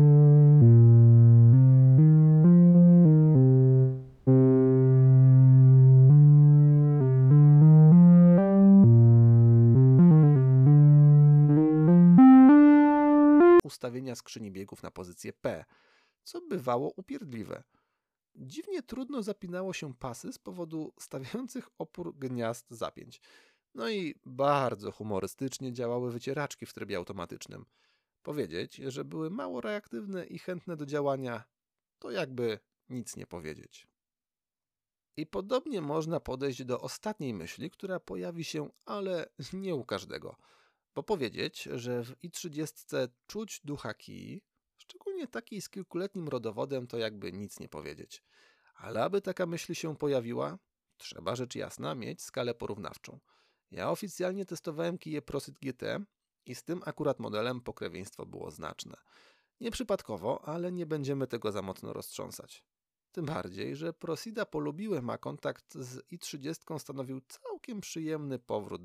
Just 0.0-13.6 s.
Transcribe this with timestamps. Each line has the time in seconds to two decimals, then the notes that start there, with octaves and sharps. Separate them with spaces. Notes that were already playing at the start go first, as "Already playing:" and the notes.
Already playing: D3
0.61 A#2
1.53 C3
1.98 D#3
2.44 F3
2.74 F3
3.05 D#3
3.35 C3
4.27 C3
6.10 D3
7.01 C3
7.31 D3
7.61 D#3
7.92 F3
8.38 G3
8.84 A#2
9.75 C3
9.99 F3
10.11 D#3
10.23 D3
10.36 C3
10.66 D3
11.49 D3
11.57 D#3
11.88 F3
12.18 C4
12.49 D4
13.40 F4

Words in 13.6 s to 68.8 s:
ustawienia skrzyni biegów na pozycję P, co bywało upierdliwe. Dziwnie trudno zapinało się pasy z powodu stawiających opór gniazd zapięć. No i bardzo humorystycznie działały wycieraczki w trybie automatycznym. Powiedzieć, że były mało reaktywne i chętne do działania, to jakby nic nie powiedzieć. I podobnie można podejść do ostatniej myśli, która pojawi się, ale nie u każdego. Bo powiedzieć, że w i30 czuć ducha kij, szczególnie takiej z kilkuletnim rodowodem, to jakby nic nie powiedzieć. Ale aby taka myśl się pojawiła, trzeba rzecz jasna mieć skalę porównawczą. Ja oficjalnie testowałem kije Prosit GT i z tym akurat modelem pokrewieństwo było znaczne. Nieprzypadkowo, ale nie będziemy tego za mocno roztrząsać. Tym bardziej, że Prosida polubiłem, a kontakt z i30 stanowił całkiem przyjemny powrót